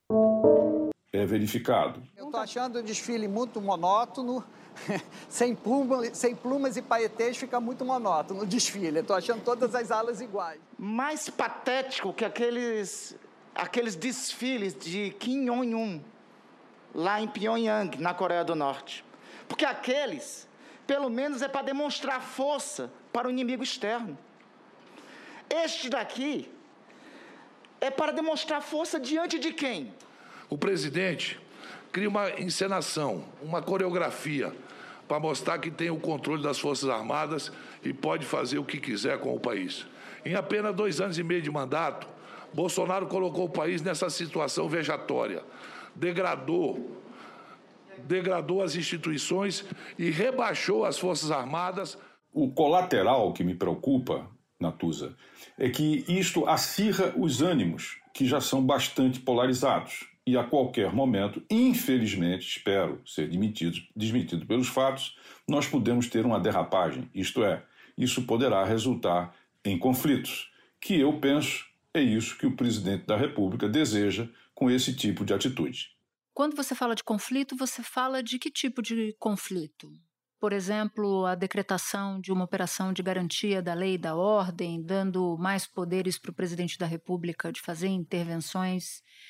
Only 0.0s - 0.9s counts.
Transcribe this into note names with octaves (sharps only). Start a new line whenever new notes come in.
A3
D#4 A4 D5